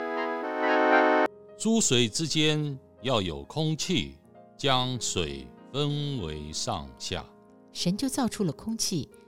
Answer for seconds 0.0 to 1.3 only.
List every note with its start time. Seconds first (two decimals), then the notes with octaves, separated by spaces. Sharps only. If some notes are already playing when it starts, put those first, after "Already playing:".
Already playing: B3 E4 G#4
0.16 A#5 C6
0.42 C4 D#4 F#4 A4
0.62 B5
0.67 G#5 A#5
0.91 F5 G5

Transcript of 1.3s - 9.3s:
诸水之间要有空气，将水分为上下。神就造出了空气，